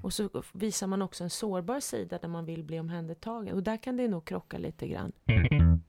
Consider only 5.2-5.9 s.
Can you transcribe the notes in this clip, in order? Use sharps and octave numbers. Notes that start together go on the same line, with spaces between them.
A2
E2
A#2
D3
E2